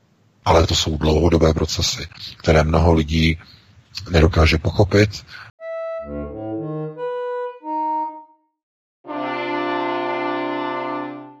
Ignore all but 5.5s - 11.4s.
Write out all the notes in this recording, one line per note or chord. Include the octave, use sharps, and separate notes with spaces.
E5
D2
A2
D#3
B4
D#4
C3 D4 F4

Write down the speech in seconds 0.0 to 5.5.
Ale to jsou dlouhodobé procesy, které mnoho lidí nedokáže pochopit,